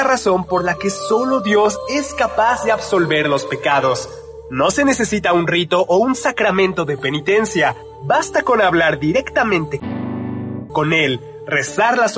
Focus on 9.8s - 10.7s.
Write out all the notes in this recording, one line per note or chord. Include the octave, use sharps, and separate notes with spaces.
G2 B2 A3 B3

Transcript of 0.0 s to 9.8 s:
razón por la que solo Dios es capaz de absolver los pecados. No se necesita un rito o un sacramento de penitencia. Basta con hablar directamente